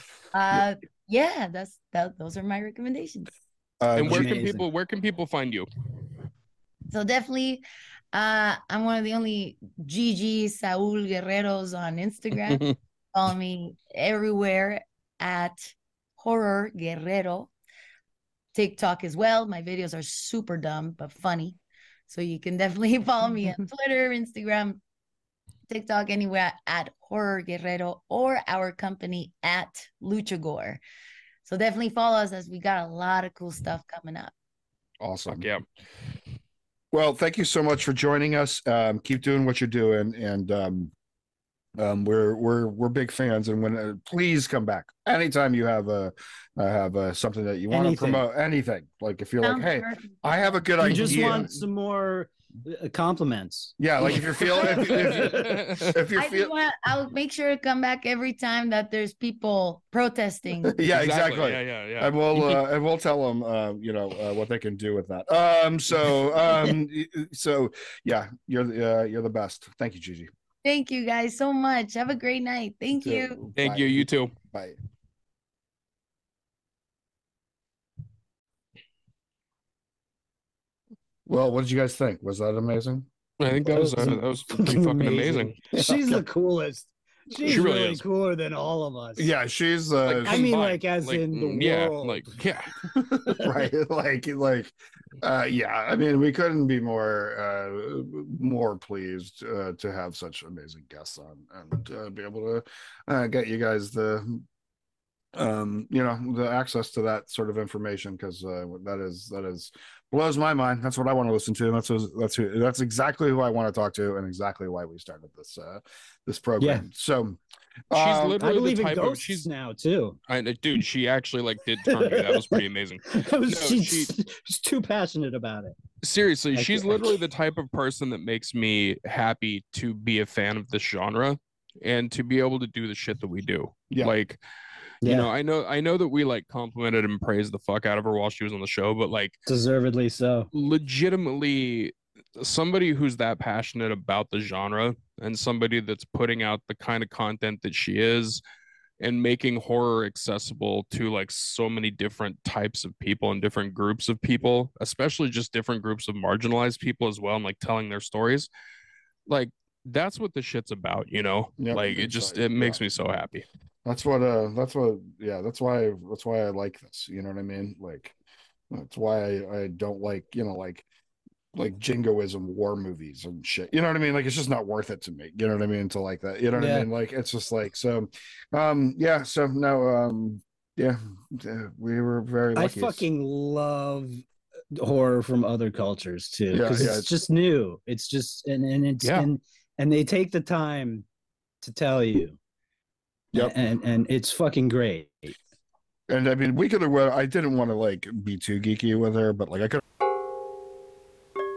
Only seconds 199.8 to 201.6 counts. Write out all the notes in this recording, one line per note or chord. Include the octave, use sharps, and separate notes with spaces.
G4 G#4 A#4 C5 F#5 G#5
G4 D5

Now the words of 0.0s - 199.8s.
Uh yeah that's that those are my recommendations. Uh, and where Gigi- can people where can people find you? so definitely uh i'm one of the only gigi saul guerreros on instagram. Follow me everywhere at horror guerrero TikTok as well. My videos are super dumb but funny. So you can definitely follow me on Twitter, Instagram, TikTok, anywhere at Horror Guerrero or our company at Luchagore. So definitely follow us as we got a lot of cool stuff coming up. Awesome. Yeah. Well, thank you so much for joining us. Um, keep doing what you're doing, and um, um, we're we're we're big fans. And when uh, please come back anytime you have a uh, have uh, something that you want to promote. Anything like if you're like, hey, perfect. I have a good You idea. just want some more uh, compliments. yeah, like if you're feeling if, if, if you're feeling. I'll make sure to come back every time that there's people protesting. Yeah, exactly. Yeah, yeah, yeah. and we'll uh, and we'll tell them uh, you know uh, what they can do with that. Um, so um, so yeah, you're the uh, you're the best. Thank you, Gigi. Thank you guys so much. Have a great night. Thank you. Thank Bye. you. You too. Bye. Well, what did you guys think? Was that amazing? I think that was uh, that was pretty fucking amazing. She's the coolest. She's She really really, is. cooler than all of us. Yeah, she's uh, I mean, like, as in the mm, yeah, world. like yeah, right like like uh yeah i mean we couldn't be more uh more pleased uh to have such amazing guests on and uh, be able to uh, get you guys the um you know the access to that sort of information because uh that is that is blows my mind that's what i want to listen to and that's who- that's who that's exactly who i want to talk to and exactly why we started this uh this program yeah. so She's um, literally- I believe the in type of- ghosts she's- now too. I, dude, she actually like did turn me. That was pretty amazing. That was, No, she's, she- she's too passionate about it. Seriously, I she's can't- literally the type of person that makes me happy to be a fan of this genre and to be able to do the shit that we do. Yeah. Like, Yeah, you know, I know, I know that we like complimented and praised the fuck out of her while she was on the show, but like, deservedly so. legitimately somebody who's that passionate about the genre and somebody that's putting out the kind of content that she is and making horror accessible to like so many different types of people and different groups of people especially just different groups of marginalized people as well and like telling their stories like that's what the shit's about you know Yep, like it just exactly. it makes Yeah. me so happy That's what uh that's what yeah, that's why that's why I like this. You know what I mean? Like that's why I, I don't like, you know, like like jingoism war movies and shit. You know what I mean? Like it's just not worth it to me. You know what I mean? To like that. You know what I mean? Like it's just like so um yeah, so no um yeah, uh, we were very I fucking love horror from other cultures too Yeah, because yeah, it's, it's- just new. It's just and and it's Yeah. and and they take the time to tell you. Yep. And and it's fucking great. And I mean, we could have. Well, I didn't want to like be too geeky with her, but like I could